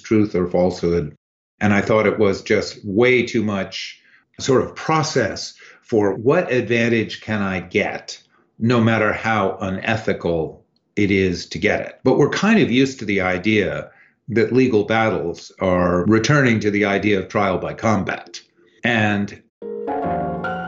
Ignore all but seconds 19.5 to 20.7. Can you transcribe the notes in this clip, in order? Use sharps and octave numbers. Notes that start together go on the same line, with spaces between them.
G#3 A#4
C#4 A4 C5 F5 F#5 G#5
D#2 F3 C5 D5 F5 C#6
C5 F#5 F6 F#6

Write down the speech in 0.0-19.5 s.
truth or falsehood. And I thought it was just way too much sort of process for what advantage can I get, no matter how unethical it is to get it. But we're kind of used to the idea that legal battles are returning to the idea of trial by combat. And